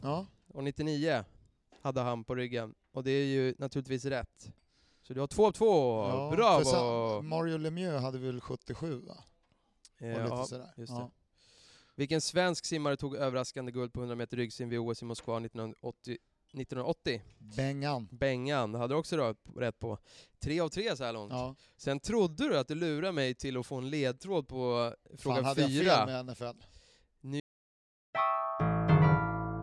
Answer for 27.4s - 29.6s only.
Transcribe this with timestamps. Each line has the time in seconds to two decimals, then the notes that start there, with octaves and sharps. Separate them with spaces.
28.15 E5 G5 A5 C#6 D#6 E6
28.60 A1
28.88 F#1 D#3 F#4 C5 F5 A5
29.02 B5 D6 F6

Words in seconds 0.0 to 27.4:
ja. Och 99 hade han på ryggen. Och det är ju naturligtvis rätt. Så du har två av två. ja. Bravo! Mario Lemieux hade väl 77 va? Eh, ja, sådär. just ja. Vilken svensk simmare tog överraskande guld på 100 meter ryggsim vid OS i Moskva 1980? 1980? Bengan. Bengan, hade du också då rätt på. Tre av tre så här långt. Ja. Sen trodde du att du lurade mig till att få en ledtråd på fråga Fan, hade jag fyra. fel med NFL? New